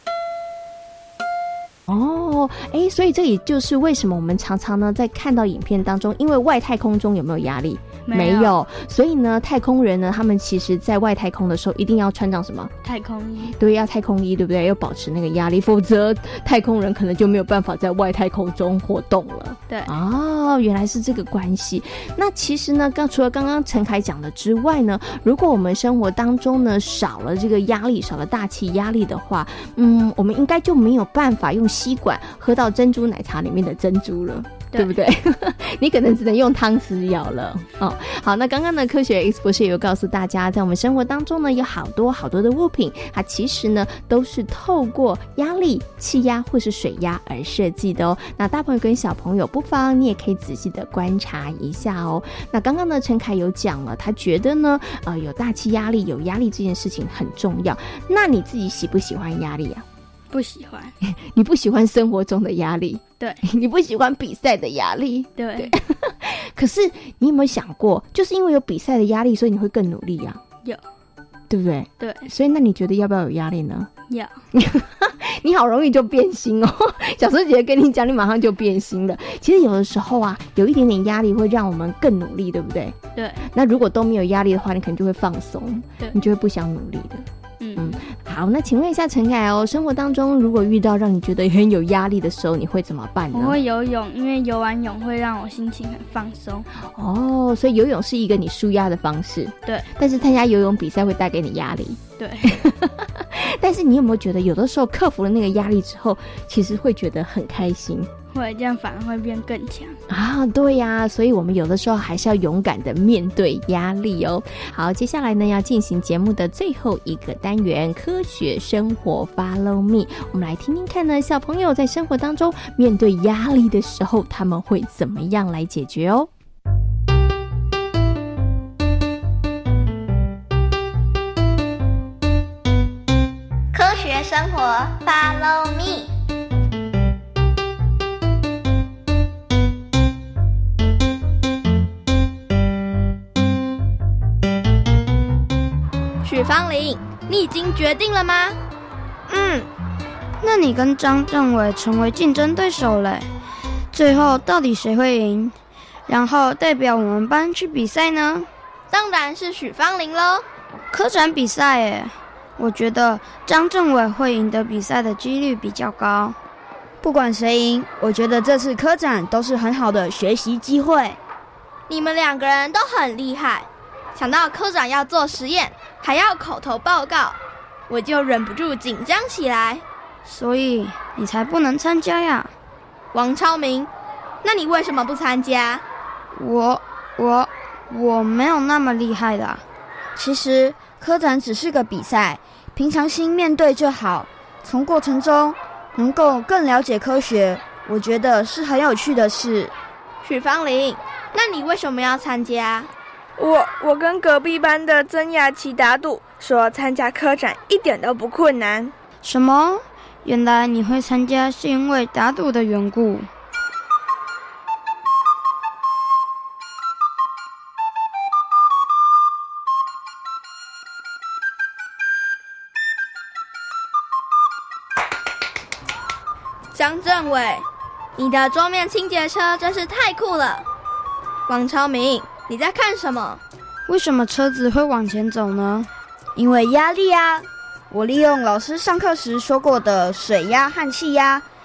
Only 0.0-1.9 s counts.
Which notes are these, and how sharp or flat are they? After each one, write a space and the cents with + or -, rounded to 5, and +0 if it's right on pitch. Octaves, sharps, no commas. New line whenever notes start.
F5 -45
F5 +5